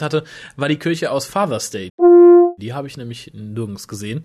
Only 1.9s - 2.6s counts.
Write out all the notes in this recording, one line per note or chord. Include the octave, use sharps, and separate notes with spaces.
F4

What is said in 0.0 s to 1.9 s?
hatte, war die Kirche aus Father's Day.